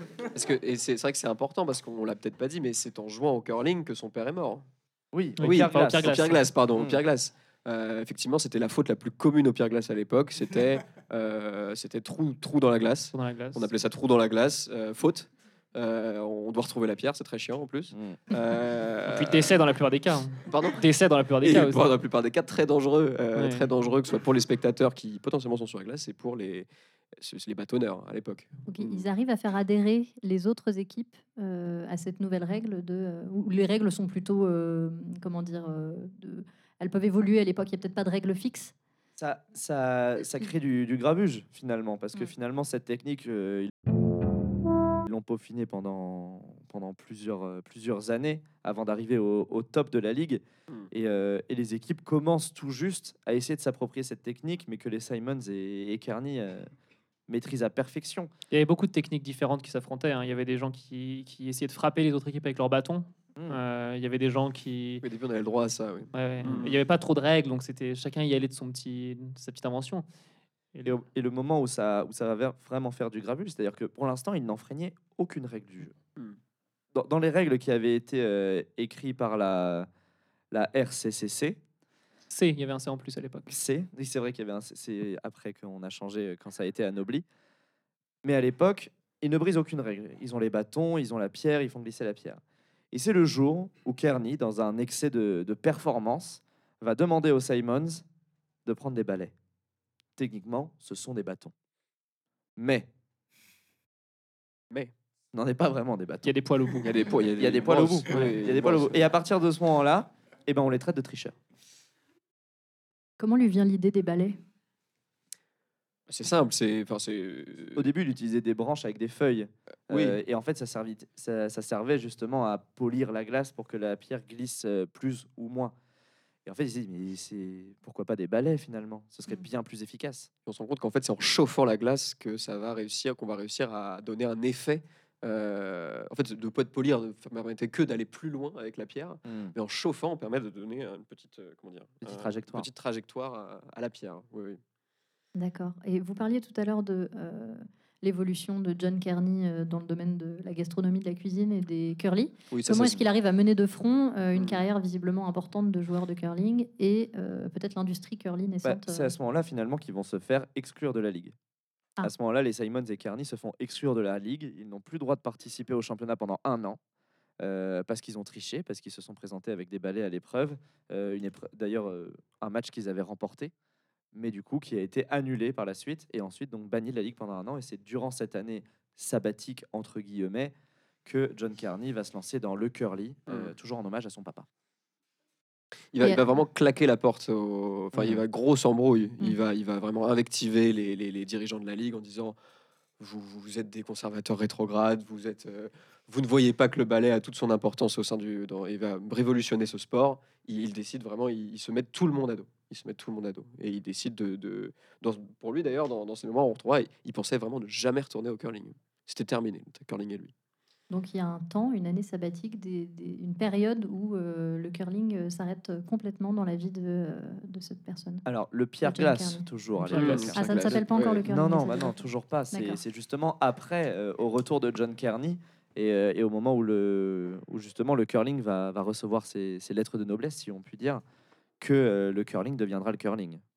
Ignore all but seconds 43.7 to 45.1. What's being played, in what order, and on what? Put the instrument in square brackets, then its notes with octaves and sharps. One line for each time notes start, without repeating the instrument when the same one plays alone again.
[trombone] F2 [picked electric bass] A#2 E3 A3
[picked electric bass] D#1 G2 B3
[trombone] E4